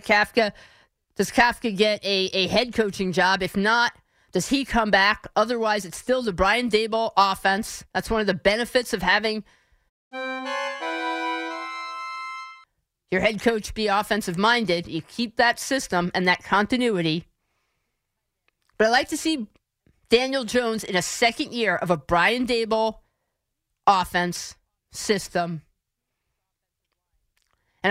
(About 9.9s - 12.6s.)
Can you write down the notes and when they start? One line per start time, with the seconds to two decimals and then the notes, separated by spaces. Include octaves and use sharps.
10.13 C4 G5
10.45 C#5 G#5 A5 C6 F#6
10.81 E4 B4 F#5 G5
11.50 C6 E6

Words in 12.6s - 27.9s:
your head coach be offensive minded. You keep that system and that continuity. But I like to see Daniel Jones in a second year of a Brian Daboll offense system. And